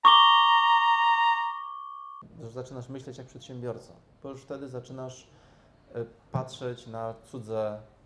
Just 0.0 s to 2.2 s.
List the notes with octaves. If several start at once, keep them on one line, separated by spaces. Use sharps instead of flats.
A#5 C#6 D6 G7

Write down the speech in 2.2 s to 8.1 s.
już zaczynasz myśleć jak przedsiębiorca, bo już wtedy zaczynasz e, patrzeć na cudze